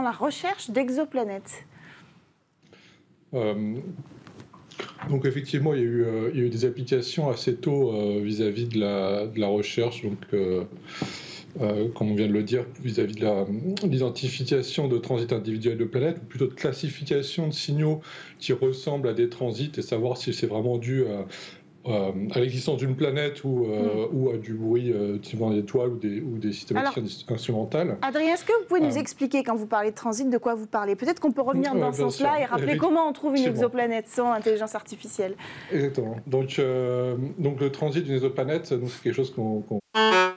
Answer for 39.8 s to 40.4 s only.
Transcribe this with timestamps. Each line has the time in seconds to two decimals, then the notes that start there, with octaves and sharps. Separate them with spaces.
39.95 A3
40.11 F#3